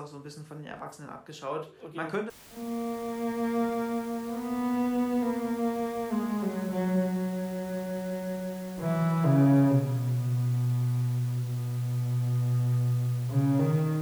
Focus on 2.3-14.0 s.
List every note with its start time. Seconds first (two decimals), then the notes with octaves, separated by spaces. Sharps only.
2.54 A#3
4.32 B3
5.22 A#3
6.12 G#3
6.42 F#3
6.72 F#3
7.02 F#3
8.80 E3
9.26 C#3
9.71 B2
11.50 B2
13.29 C#3
13.59 D#3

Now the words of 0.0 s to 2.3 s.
auch so ein bisschen von den Erwachsenen abgeschaut. Okay. Man könnte